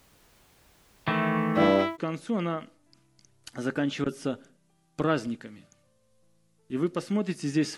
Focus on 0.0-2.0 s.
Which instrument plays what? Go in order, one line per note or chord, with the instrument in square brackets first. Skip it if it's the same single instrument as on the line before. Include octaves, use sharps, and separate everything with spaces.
[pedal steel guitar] D#3 E3 A3
[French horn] G2 [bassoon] G3 [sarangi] E4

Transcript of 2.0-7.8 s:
к концу, она заканчивается праздниками. И вы посмотрите здесь